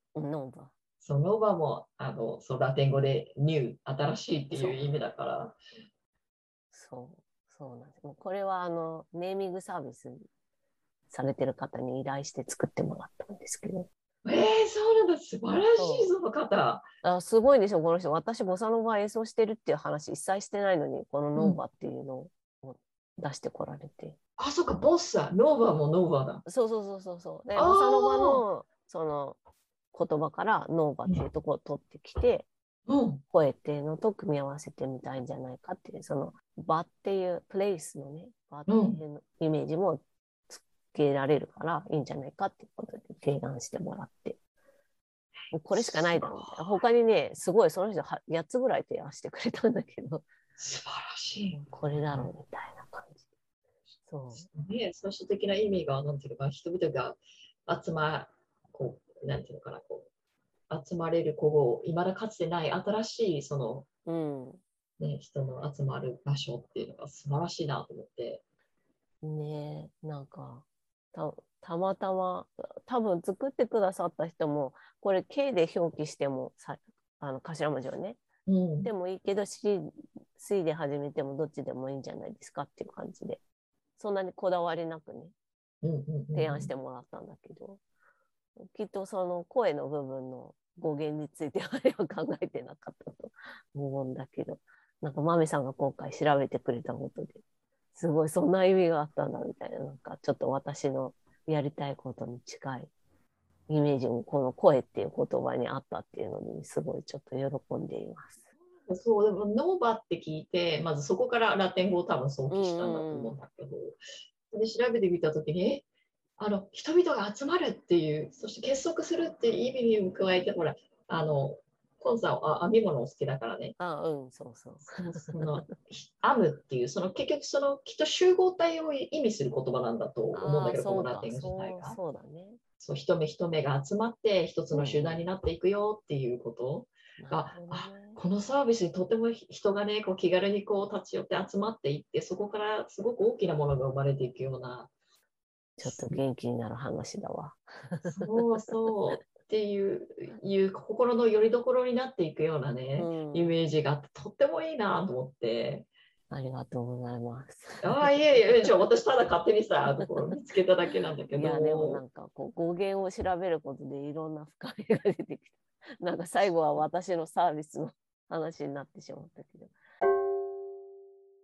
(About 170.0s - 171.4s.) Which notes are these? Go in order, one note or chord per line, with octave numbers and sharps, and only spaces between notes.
G4 C#5 F5 G5